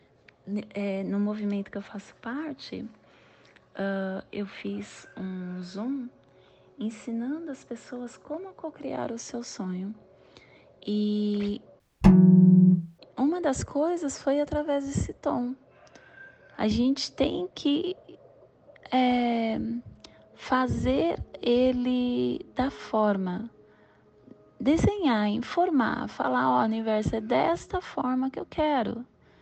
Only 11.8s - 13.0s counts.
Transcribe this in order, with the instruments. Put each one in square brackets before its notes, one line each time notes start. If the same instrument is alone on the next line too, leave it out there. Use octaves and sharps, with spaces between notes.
[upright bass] E3 F#3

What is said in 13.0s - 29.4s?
uma das coisas foi através desse tom. A gente tem que é, fazer ele da forma, desenhar, informar, falar: Ó, oh, universo, é desta forma que eu quero.